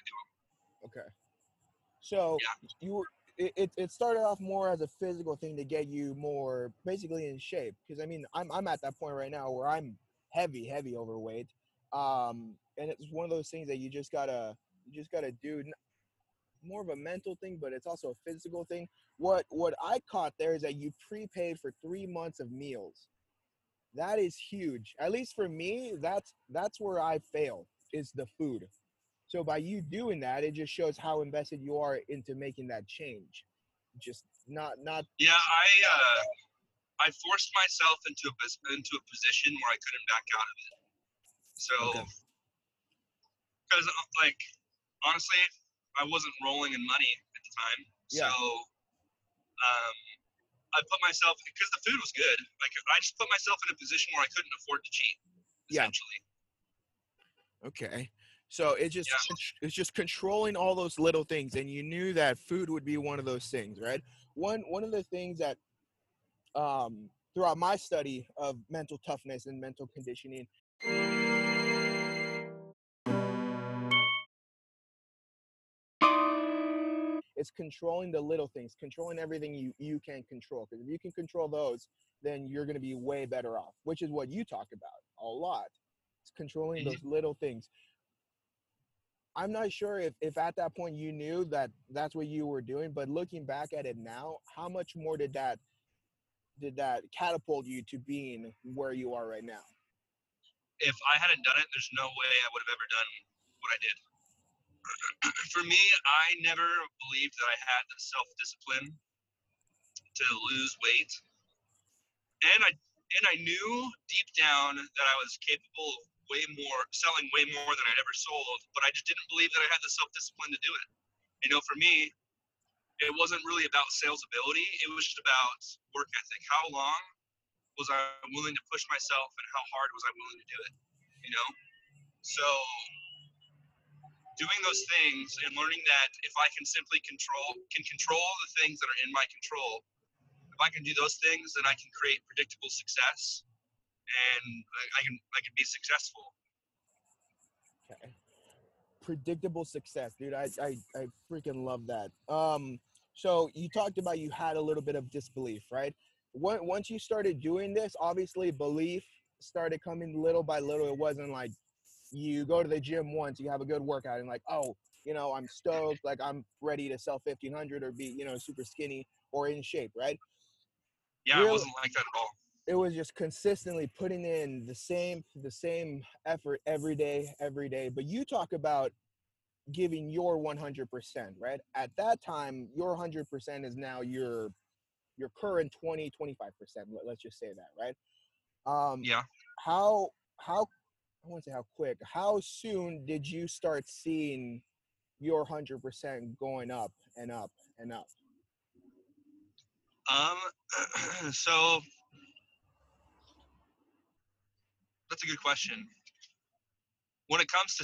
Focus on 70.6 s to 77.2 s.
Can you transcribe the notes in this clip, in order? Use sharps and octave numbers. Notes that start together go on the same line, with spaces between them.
E3 G3 A#3 C7
B2 G3
C#6 C#7 G7
D#4 E4 D5 C6 D6 D#6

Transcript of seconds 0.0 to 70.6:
to do them. Okay. So Yeah. you were it, it, it started off more as a physical thing to get you more basically in shape. Because I mean, I'm I'm at that point right now where I'm heavy, heavy overweight. Um, and it's one of those things that you just gotta you just gotta do more of a mental thing, but it's also a physical thing. What what I caught there is that you prepaid for three months of meals. That is huge. At least for me, that's that's where I fail is the food. So by you doing that, it just shows how invested you are into making that change. Just not not Yeah, I uh, I forced myself into a into a position where I couldn't back out of it. So, Okay. because like honestly, I wasn't rolling in money at the time. Yeah. So, um, I put myself because the food was good. Like I just put myself in a position where I couldn't afford to cheat. Yeah. Okay. So it's just Yeah. it's just controlling all those little things, and you knew that food would be one of those things, right? One one of the things that um, throughout my study of mental toughness and mental conditioning